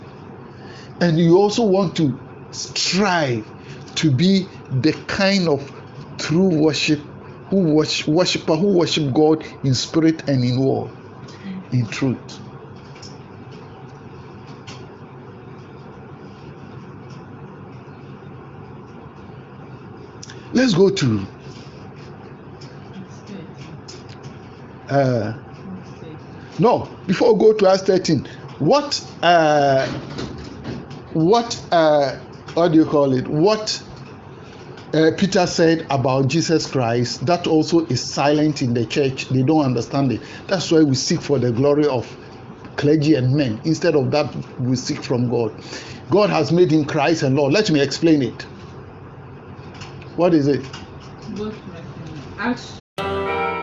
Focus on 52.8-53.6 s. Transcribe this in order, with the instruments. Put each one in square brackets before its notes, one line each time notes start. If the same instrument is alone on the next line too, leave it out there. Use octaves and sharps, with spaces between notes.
[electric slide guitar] F2 B4 E5 [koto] G3
[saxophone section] D#4 E4 A#4 [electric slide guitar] A4 G5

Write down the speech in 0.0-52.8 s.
And you also want to strive to be the kind of true worship who worship worshiper who worship God in spirit and in word, in truth. Let's go to Acts 13. uh, no before we go to Acts 13. What uh, what uh, what do you call it? What uh, Peter said about Jesus Christ, that also is silent in the church. They don't understand it. That's why we seek for the glory of clergy and men. Instead of that, we seek from God. God has made him Christ and Lord. Let me explain it. What is it? Acts